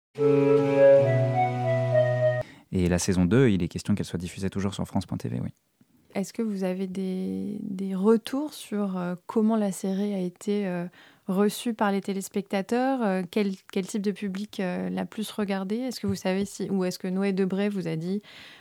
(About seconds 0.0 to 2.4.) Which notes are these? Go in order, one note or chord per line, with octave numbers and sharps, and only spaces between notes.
C#3 A4
A4
C#3
C#5
B2 E5
F#5
E5
D#5
D#5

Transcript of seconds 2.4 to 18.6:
Et la saison 2, il est question qu'elle soit diffusée toujours sur France.tv, oui. Est-ce que vous avez des, des retours sur euh, comment la série a été euh, reçue par les téléspectateurs euh, quel, quel type de public l'a plus regardé? Est-ce que vous savez si, ou est-ce que Noé Debré vous a dit